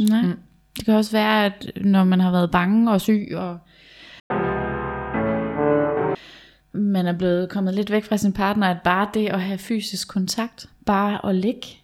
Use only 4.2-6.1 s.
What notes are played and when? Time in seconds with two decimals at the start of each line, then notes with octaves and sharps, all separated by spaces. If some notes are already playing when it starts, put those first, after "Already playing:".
4.30 C#2 C3 F3 G#3 B3
5.14 A2 E3 A3 C#4
5.55 D3
5.97 C3 D#3 F#3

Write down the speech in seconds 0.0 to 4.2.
Nej. Mm. Det kan også være, at når man har været bange og syg, og